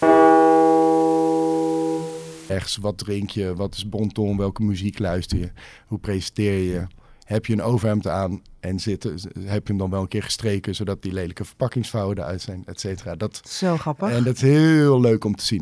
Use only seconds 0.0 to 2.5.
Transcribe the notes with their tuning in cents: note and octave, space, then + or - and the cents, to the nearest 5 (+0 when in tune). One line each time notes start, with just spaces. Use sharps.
E3 -35 G4 +40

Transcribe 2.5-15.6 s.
rechts? Wat drink je? Wat is bonton? Welke muziek luister je? Hoe presenteer je? Heb je een overhemd aan en zitten, heb je hem dan wel een keer gestreken... zodat die lelijke verpakkingsvouwen eruit zijn, et cetera. Dat, Zo grappig. en dat is heel leuk om te zien.